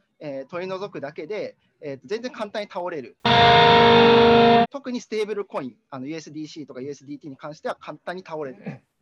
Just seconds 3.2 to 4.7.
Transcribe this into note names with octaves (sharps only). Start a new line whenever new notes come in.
G#3 A#3